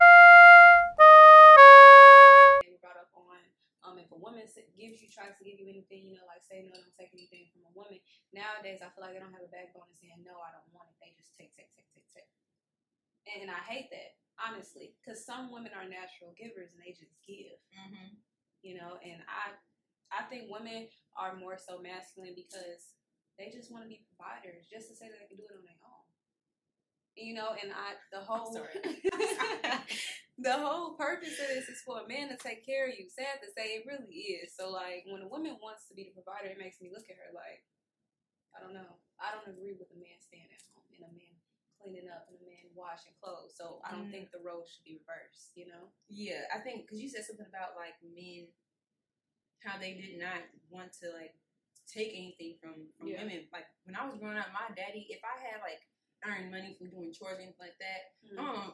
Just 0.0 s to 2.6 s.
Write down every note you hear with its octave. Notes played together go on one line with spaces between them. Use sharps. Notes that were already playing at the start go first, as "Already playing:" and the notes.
Already playing: F5
D#5
C#5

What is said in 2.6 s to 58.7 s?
they were brought up on um if a woman gives you tries to give you anything, you know, like say no, don't take anything from a woman. Nowadays, I feel like they don't have a backbone and saying no, I don't want it. They just take, take, take, take, take. And, and I hate that honestly, because some women are natural givers and they just give hmm you know and i i think women are more so masculine because they just want to be providers just to say that they can do it on their own. You know and i the whole the whole purpose of this is for a man to take care of you. Sad to say it really is. So like when a woman wants to be the provider it makes me look at her like i don't know. I don't agree with a man staying at home and a man cleaning up and a man washing clothes so i don't Mm. think the roles should be reversed you know Yeah, I think because you said something about like men, how they did not want to like take anything from from Yeah. women. Like when I was growing up, my daddy, if I had like earned money from doing chores and anything like that, Mm.